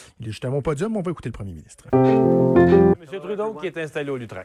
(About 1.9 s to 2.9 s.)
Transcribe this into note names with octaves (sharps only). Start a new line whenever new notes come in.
C3 G4
A3
F3
C3
F2 F4
G3 G4